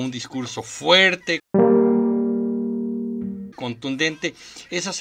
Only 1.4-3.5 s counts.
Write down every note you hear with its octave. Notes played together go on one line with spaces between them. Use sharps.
G3 A#3